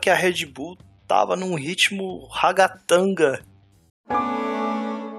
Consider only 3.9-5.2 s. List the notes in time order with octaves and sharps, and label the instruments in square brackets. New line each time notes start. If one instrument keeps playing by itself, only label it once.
[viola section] A3 [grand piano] B3 D6 [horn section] C#4 D4 B4 [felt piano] G#5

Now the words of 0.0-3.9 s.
que a Red Bull tava num ritmo ragatanga